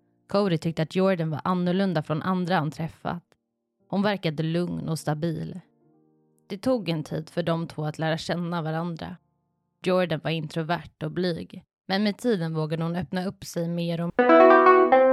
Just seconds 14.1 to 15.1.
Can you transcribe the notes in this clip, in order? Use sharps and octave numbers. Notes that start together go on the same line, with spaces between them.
B3
E4
F#4
G4
F#4
C4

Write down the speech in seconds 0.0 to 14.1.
Cody tyckte att Jordan var annorlunda från andra han träffat. Hon verkade lugn och stabil. Det tog en tid för de två att lära känna varandra. Jordan var introvert och blyg, men med tiden vågade hon öppna upp sig mer och